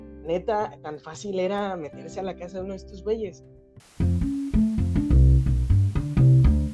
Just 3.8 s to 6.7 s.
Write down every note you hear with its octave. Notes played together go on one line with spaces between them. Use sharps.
F2
C#4
A3
F2
D4
C2
B1
G2
D3
C2
D2